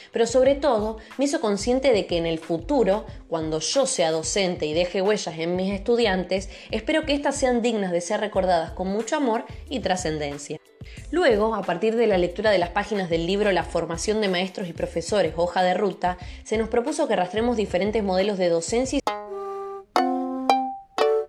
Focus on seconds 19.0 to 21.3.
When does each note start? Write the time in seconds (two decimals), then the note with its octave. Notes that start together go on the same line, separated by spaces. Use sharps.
19.07 G#3
19.28 G4
19.96 C4 F4 F#5
20.49 G5
20.98 F#4 A4 D5